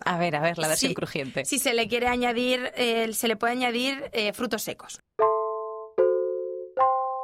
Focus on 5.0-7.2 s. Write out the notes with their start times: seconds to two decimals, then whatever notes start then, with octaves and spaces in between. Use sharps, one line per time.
5.19 A4 E5 A5 C6
5.98 F#4 A4 C5
6.77 C5 G5 C6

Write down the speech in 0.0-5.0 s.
A ver, a ver, la versión Si- crujiente. Si se le quiere añadir, eh, se le puede añadir eh, frutos secos.